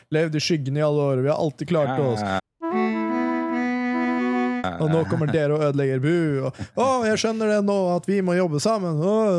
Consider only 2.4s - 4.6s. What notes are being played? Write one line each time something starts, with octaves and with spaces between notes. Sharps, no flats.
E4
A3 F#4
E4
B3
B3
E4
E4
F#4
F#4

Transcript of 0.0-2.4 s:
levd i skyggen i alle år, vi har alltid klart oss!'